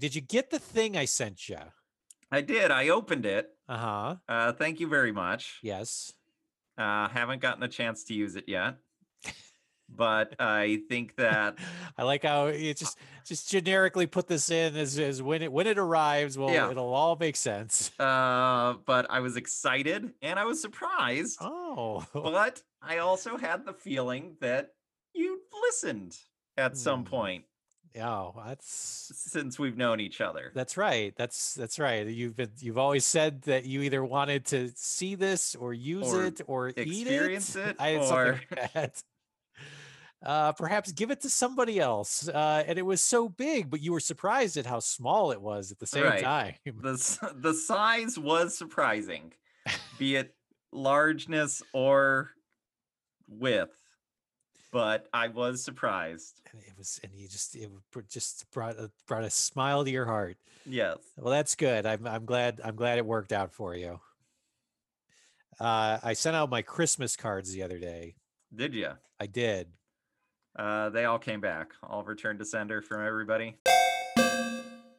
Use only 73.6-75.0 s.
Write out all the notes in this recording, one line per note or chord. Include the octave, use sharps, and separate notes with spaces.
C5 F5 F#5
A#3 C5